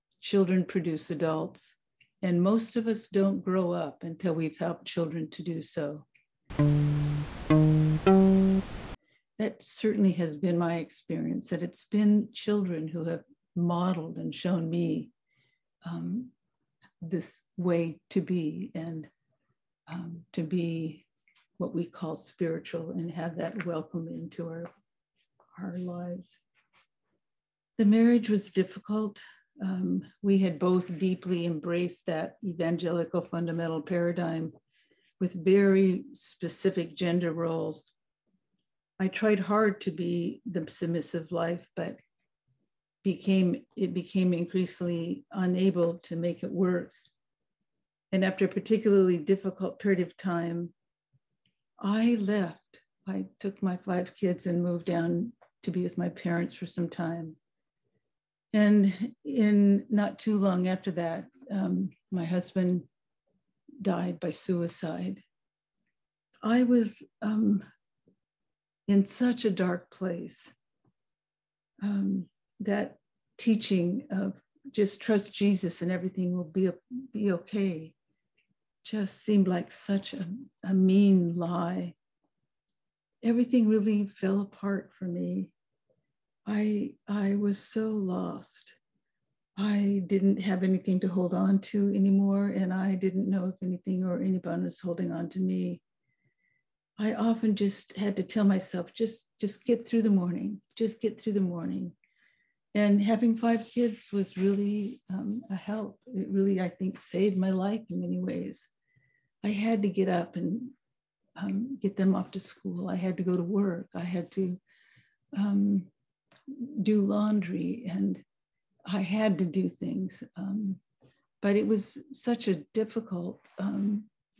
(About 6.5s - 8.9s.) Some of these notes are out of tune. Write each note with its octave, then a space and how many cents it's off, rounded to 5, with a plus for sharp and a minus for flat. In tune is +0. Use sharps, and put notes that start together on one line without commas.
D3 +0
D#3 -10
G3 -40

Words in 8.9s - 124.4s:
That certainly has been my experience, that it's been children who have modeled and shown me um, this way to be and um, to be what we call spiritual and have that welcome into our, our lives. The marriage was difficult. Um, we had both deeply embraced that evangelical fundamental paradigm with very specific gender roles. I tried hard to be the submissive life, but became it became increasingly unable to make it work. And after a particularly difficult period of time, I left. I took my five kids and moved down to be with my parents for some time. And in not too long after that, um, my husband died by suicide. I was um, in such a dark place. Um, that teaching of just trust Jesus and everything will be, be okay just seemed like such a, a mean lie. Everything really fell apart for me. I, I was so lost. I didn't have anything to hold on to anymore, and I didn't know if anything or anyone was holding on to me. I often just had to tell myself, just, just get through the morning, just get through the morning. And having five kids was really um, a help. It really, I think, saved my life in many ways. I had to get up and um, get them off to school. I had to go to work. I had to um, do laundry and I had to do things. Um, but it was such a difficult um,